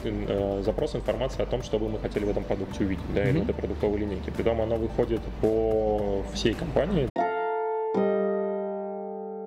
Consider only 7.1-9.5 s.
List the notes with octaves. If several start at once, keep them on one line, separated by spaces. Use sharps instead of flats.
A4 F5 A#5
G3 D#5